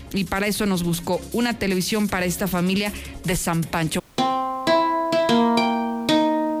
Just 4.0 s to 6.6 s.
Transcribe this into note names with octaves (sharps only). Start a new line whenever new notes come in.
C4
E4
E4
A#3
G5
D#4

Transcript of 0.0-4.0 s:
y para eso nos buscó una televisión para esta familia de San Pancho.